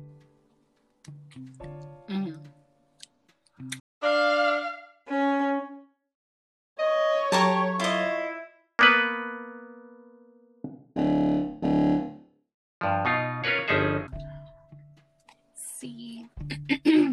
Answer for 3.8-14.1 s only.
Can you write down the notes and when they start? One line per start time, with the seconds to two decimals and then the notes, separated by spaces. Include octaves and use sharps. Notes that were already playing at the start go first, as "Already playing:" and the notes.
4.03 D4 F5
5.08 C#4
6.79 C#5 D#5
7.32 F#3 G4 A4 A5 A#5 C#6 G#6
7.80 E4 F4 D#5
8.79 A#3 B3 B4
10.96 D1
11.62 D1
12.81 G2 F3
13.05 B2 D#4 F4
13.44 C#4 F4 A#4 B4 C#5
13.68 G1 F3 C#4 D#4 G#4 E5